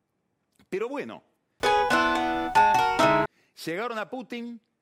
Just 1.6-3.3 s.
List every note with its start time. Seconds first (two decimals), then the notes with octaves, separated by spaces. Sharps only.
1.63 C#4 G#4 B4 G#5
1.90 B3 D4 E4 C5 F#5
2.15 F#5
2.55 G#3 F#4 A5
2.74 F#4 A#4
2.99 D3 G#3 D#4 E4 E5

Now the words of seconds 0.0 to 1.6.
Pero bueno,